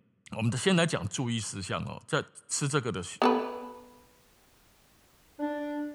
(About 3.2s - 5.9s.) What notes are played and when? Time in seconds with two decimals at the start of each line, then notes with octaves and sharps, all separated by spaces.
3.22 B3 A4 B4
5.39 D4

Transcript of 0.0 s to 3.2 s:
我们先来讲注意事项哦。在吃这个的